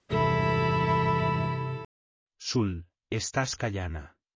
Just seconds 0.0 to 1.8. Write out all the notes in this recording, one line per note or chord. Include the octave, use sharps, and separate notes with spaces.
G#1 E2 G2 C3 E4 A4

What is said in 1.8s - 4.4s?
Sul, Estás callana.